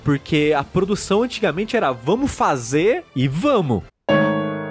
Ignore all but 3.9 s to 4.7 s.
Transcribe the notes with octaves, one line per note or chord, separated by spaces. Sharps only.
G#2 D#3 A3 C#5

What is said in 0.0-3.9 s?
Porque a produção antigamente era vamos fazer e vamos.